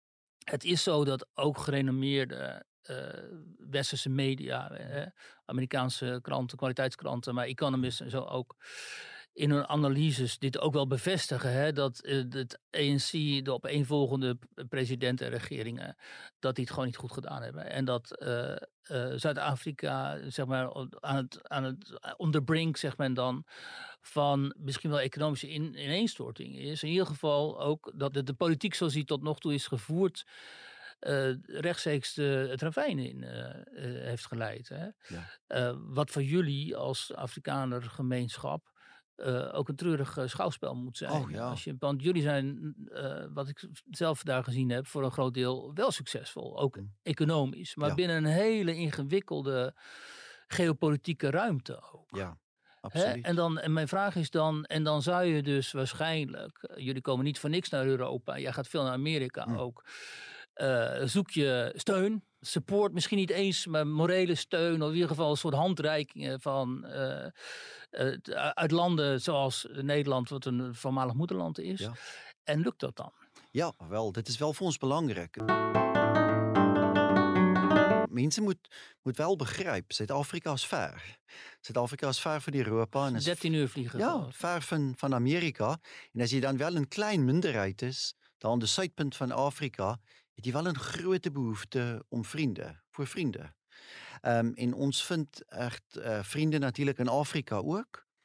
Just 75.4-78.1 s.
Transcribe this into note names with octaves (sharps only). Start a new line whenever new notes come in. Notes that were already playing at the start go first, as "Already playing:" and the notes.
Already playing: A2
A3 F#4
A3 C4
D4
A2
D#4
A2
G2 C4
D4
A3
D4
G2
F#4
F#3
F#4
G2
D#4
D4
A3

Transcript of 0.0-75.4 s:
het is zo dat ook gerenommeerde eh, westerse media, Amerikaanse kranten, kwaliteitskranten, maar Economist en zo ook, in hun analyses dit ook wel bevestigen. Hè, dat eh, het ANC, de opeenvolgende presidenten en regeringen, dat die het gewoon niet goed gedaan hebben. En dat eh, eh, Zuid-Afrika, zeg maar, aan het, aan het, on the brink, zeg men dan, van misschien wel economische in, ineenstorting is. In ieder geval ook dat de, de politiek zoals die tot nog toe is gevoerd, eh, rechtstreeks de, het ravijn in heeft geleid. Hè? Ja. Wat voor jullie als Afrikaner gemeenschap eh, ook een treurig eh, schouwspel moet zijn. Oh, ja. Als je, want jullie zijn, eh, wat ik zelf daar gezien heb, voor een groot deel wel succesvol. Ook Mm. economisch. Maar Ja. binnen een hele ingewikkelde geopolitieke ruimte ook. Ja. Hè? Absoluut. En, dan, en mijn vraag is dan, en dan zou je dus waarschijnlijk, jullie komen niet voor niks naar Europa, jij gaat veel naar Amerika Hm. ook, zoek je steun support, misschien niet eens, maar morele steun, of in ieder geval een soort handreikingen van eh, eh, uit landen zoals Nederland, wat een voormalig moederland is. Ja. En lukt dat dan? Ja, wel, dit is wel voor ons belangrijk.